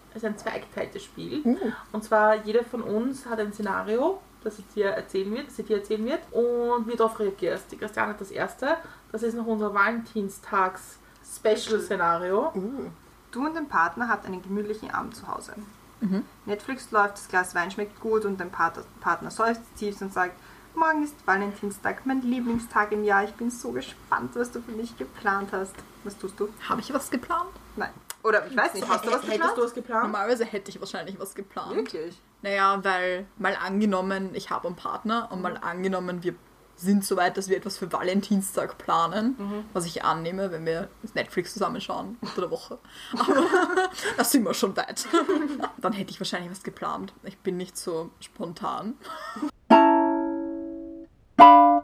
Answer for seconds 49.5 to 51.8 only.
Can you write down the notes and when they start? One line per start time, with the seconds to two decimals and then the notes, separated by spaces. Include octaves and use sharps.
49.70 C#4 E4 A5 A#5
51.39 D4 F5 B5